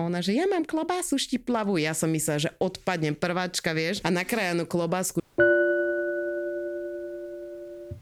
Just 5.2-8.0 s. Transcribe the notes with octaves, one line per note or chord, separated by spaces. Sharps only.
F4 D5 F#6